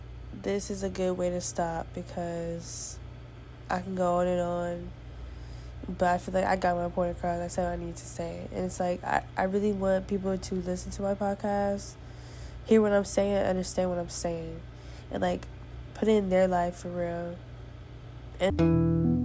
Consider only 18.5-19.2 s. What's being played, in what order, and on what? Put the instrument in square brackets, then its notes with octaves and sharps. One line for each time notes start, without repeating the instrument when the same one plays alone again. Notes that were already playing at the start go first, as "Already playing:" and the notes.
Already playing: [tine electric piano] E2 D4
[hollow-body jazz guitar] E3
[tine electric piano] B2
B3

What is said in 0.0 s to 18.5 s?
this is a good way to stop because I can go on and on, but I feel like I got my point across. I said what I need to say. And it's like, I, I really want people to listen to my podcast, hear what I'm saying, understand what I'm saying, and like put it in their life for real. And